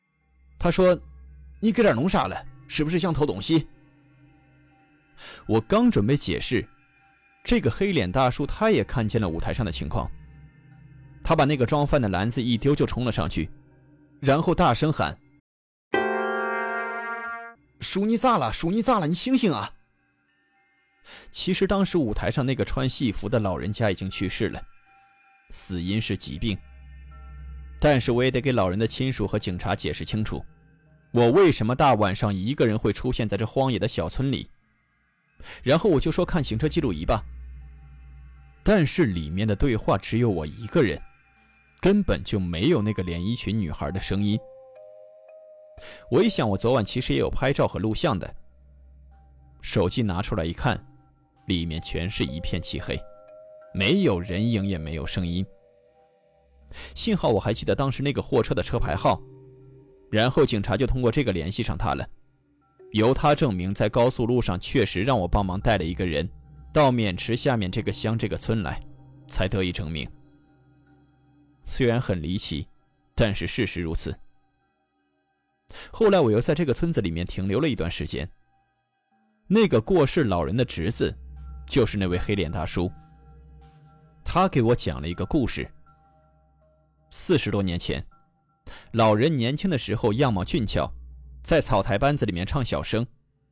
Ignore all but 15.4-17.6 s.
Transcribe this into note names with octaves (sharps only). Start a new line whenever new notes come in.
A3 A#3 F#4 G4 C5